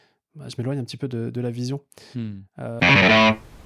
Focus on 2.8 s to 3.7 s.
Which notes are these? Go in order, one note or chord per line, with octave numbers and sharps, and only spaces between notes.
F2
C#3
G2
F#2
A2